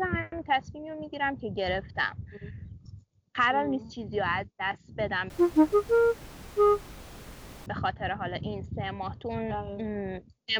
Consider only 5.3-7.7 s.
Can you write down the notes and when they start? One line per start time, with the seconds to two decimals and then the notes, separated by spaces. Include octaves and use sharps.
5.39 F4
5.56 D#4
5.73 G#4
5.90 A#4
6.57 G#4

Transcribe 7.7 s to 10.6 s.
به خاطر حالا این سه ماه تو سه